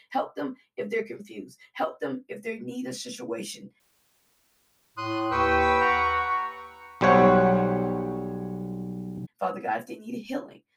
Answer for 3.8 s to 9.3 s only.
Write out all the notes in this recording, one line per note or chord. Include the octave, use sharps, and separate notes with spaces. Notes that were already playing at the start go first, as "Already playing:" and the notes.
A2 C6 D#6 F#6
D#2 B4 G5 C#6 E6
F#5 A#5 C#6
B1 G3 C5 C#5 F#5